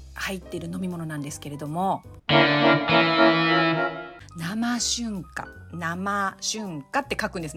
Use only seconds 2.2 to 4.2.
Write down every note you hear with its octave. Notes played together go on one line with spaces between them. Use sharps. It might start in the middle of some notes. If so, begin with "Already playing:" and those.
D3 A#3 C#4 E4 A#4
A#3 C#4 E4 A#4
E3 A#3 C#4 E4 A#4
A#3 C#4 E4 A#4
C#4 F4 A#4 E5
C#4 F4 A#4 E5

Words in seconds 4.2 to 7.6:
生春夏。生春夏って書くんです。